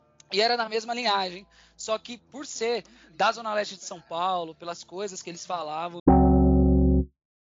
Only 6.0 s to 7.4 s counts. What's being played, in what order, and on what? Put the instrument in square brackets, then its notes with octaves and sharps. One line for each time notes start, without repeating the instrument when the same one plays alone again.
[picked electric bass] C#2 F#3 C4